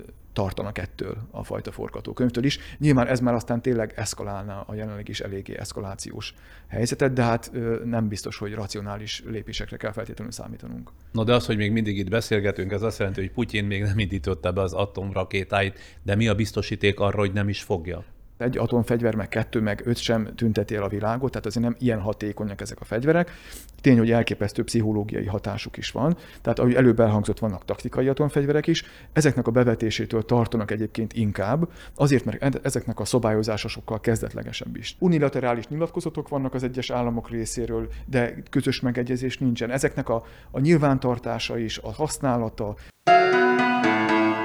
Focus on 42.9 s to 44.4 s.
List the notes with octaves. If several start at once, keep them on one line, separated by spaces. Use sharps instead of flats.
F#3 F5
B3
B3
A2
A2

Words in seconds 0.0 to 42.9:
tartanak ettől a fajta forgatókönyvtől is. Nyilván ez már aztán tényleg eszkalálna a jelenleg is eléggé eszkalációs helyzetet, de hát nem biztos, hogy racionális lépésekre kell feltétlenül számítanunk. No de az, hogy még mindig itt beszélgetünk, ez azt jelenti, hogy Putyin még nem indította be az atomrakétáit, de mi a biztosíték arra, hogy nem is fogja? Egy atomfegyver, meg kettő, meg öt sem tünteti el a világot, tehát azért nem ilyen hatékonyak ezek a fegyverek. Tény, hogy elképesztő pszichológiai hatásuk is van. Tehát ahogy előbb elhangzott, vannak taktikai atomfegyverek is. Ezeknek a bevetésétől tartanak egyébként inkább, azért, mert ezeknek a szabályozása sokkal kezdetlegesebb is. Unilaterális nyilatkozatok vannak az egyes államok részéről, de közös megegyezés nincsen. Ezeknek a, a nyilvántartása is, a használata